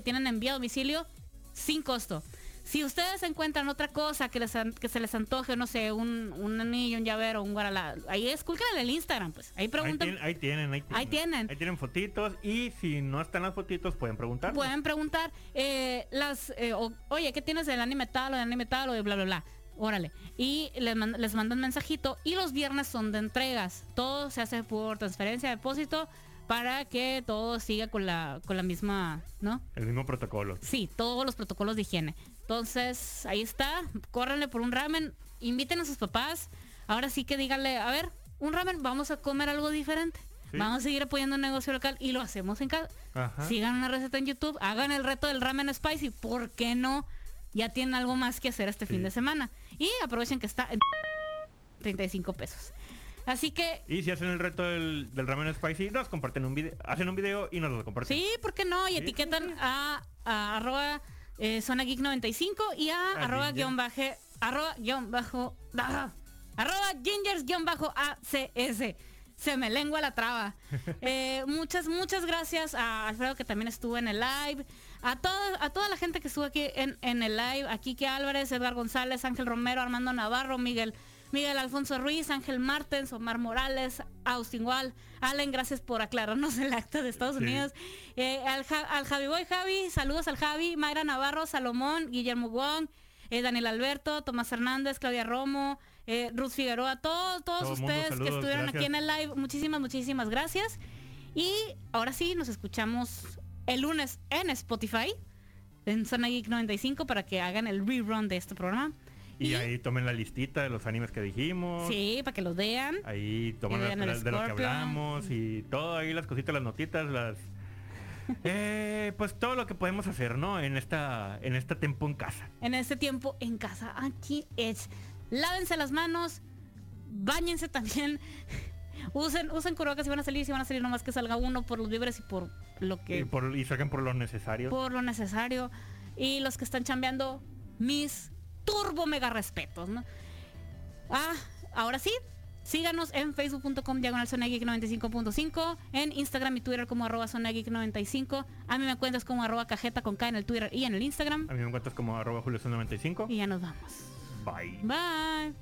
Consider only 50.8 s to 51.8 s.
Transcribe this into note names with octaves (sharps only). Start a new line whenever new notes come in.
C#6
D#5
D#5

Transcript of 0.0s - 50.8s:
tienen envío a domicilio sin costo. Si ustedes encuentran otra cosa que, les, que se les antoje, no sé, un, un anillo, un llavero, un guaralá, ahí escúlquenle el Instagram, pues. Ahí preguntan. Ahí, tienen, ahí tienen, ahí tienen. Ahí tienen. fotitos y si no están las fotitos pueden preguntar. Pueden preguntar, eh, las, eh, oye, ¿qué tienes del anime tal o del anime tal o de bla, bla, bla? Órale. Y les, les mandan mensajito y los viernes son de entregas. Todo se hace por transferencia, depósito para que todo siga con la, con la misma, ¿no? El mismo protocolo. Sí, todos los protocolos de higiene. Entonces, ahí está, córrenle por un ramen, inviten a sus papás. Ahora sí que díganle, a ver, un ramen, vamos a comer algo diferente. Vamos a seguir apoyando un negocio local y lo hacemos en casa. Sigan una receta en YouTube, hagan el reto del ramen spicy, ¿por qué no? Ya tienen algo más que hacer este fin de semana. Y aprovechen que está en